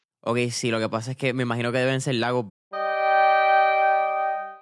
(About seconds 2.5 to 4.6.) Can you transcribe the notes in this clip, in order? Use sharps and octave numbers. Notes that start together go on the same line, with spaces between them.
G3 D#5 G5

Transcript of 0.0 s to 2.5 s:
Ok, sí, lo que pasa es que me imagino que deben ser lagos